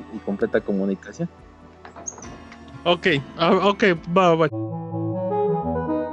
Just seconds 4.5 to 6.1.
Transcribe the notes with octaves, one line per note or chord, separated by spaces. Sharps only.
A2
E3
A2
F#3
G#4
E3
E2
B4
D#4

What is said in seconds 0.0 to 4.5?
y completa comunicación. Ok, ah, ok, va, va,